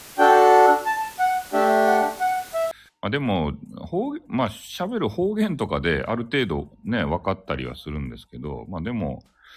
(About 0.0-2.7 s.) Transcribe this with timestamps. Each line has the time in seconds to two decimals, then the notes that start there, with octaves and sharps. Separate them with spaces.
0.18 D4 F#4 A4 G5
0.86 A5
1.19 F#5
1.53 A3 D4 G4 E5
1.87 F#5
2.21 F#5
2.54 E5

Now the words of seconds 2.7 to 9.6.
まあ、でも、方言、まあ喋る方言とかである程度ね、分かったりはするんですけど、まあでも、